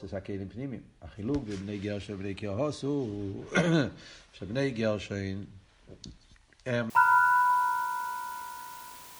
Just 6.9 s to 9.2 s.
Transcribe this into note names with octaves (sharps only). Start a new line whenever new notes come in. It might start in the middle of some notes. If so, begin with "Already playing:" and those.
A#5 B5 F6 F#6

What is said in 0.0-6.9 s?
זה הכלים פנימיים. החילוק בין בני גרשון ובני כהוס הוא שבני גרשון הם